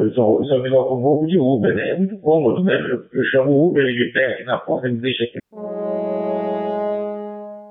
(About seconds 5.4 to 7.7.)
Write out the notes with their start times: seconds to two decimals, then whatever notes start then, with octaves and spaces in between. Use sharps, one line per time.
5.54 A2 F#3 G#3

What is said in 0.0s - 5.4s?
Eu só, eu só me locomovo de Uber, né? É muito cômodo, né? Eu, eu chamo o Uber, ele me pega aqui na porta, ele me deixa aqui